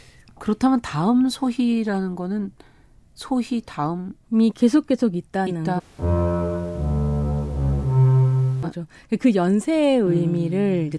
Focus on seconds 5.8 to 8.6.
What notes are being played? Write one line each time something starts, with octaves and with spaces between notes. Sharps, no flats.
F2
D2
C#2
C3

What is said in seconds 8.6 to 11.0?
거죠. 그 연세의 의미를 음.